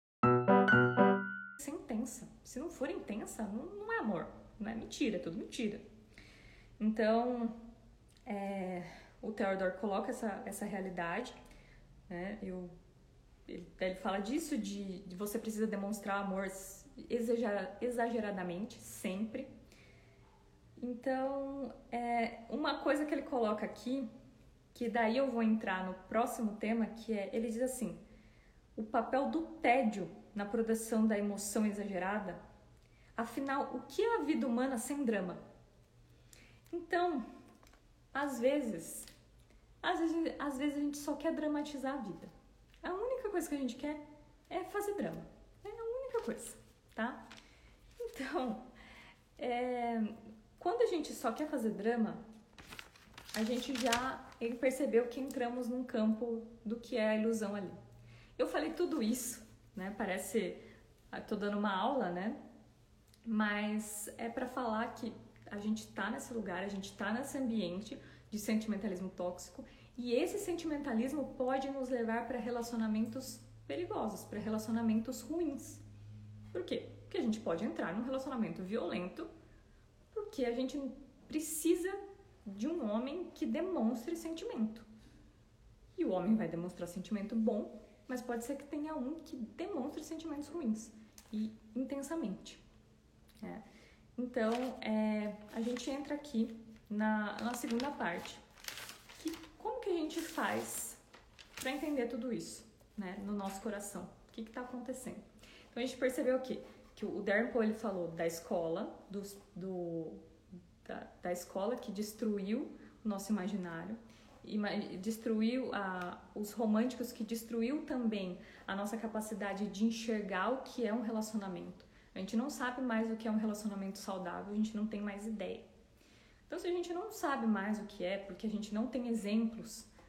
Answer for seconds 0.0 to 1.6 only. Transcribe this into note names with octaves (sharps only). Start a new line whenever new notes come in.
B2 E6
G3 B3
F#6
B2 F6
G3 B3